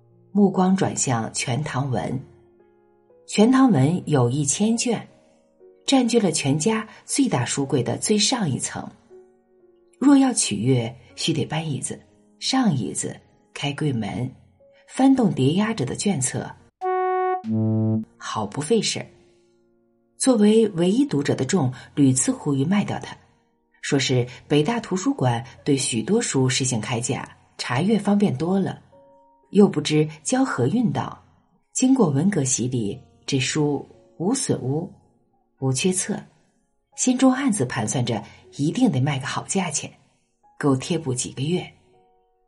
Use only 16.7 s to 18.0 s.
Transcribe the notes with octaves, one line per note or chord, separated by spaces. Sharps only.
F#4
A2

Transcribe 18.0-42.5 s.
好不费事作为唯一读者的众屡次呼吁卖掉它，说是北大图书馆对许多书实行开价，查阅方便多了。又不知交何运道，经过文革洗礼，这书无损污，无缺册，心中暗自盘算着，一定得卖个好价钱，够贴补几个月。